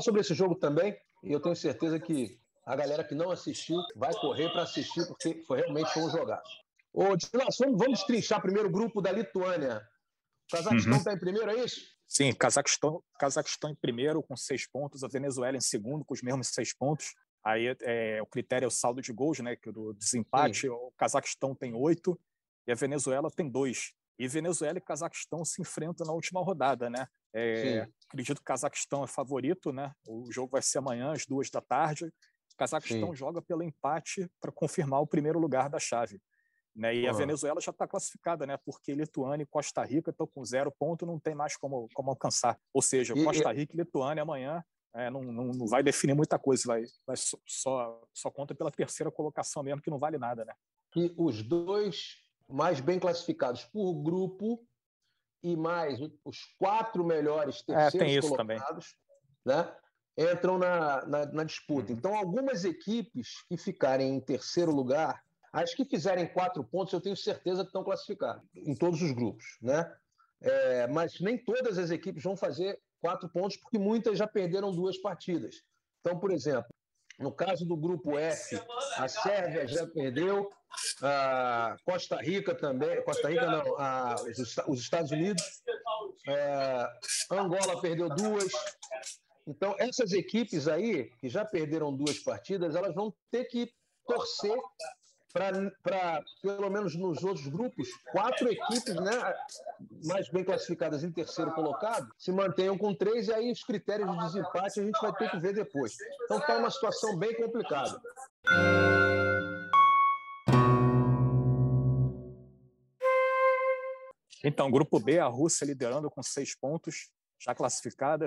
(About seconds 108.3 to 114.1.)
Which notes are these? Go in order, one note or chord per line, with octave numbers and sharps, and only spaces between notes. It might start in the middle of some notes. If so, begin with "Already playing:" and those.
G2 F3 C5 F6 F#6 C7
C#6
C2 B2
C5